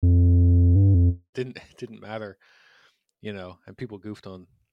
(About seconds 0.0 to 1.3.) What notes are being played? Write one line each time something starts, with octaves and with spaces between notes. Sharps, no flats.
F2
G2
F2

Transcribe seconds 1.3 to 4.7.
didn't it didn't matter, you know, and people goofed on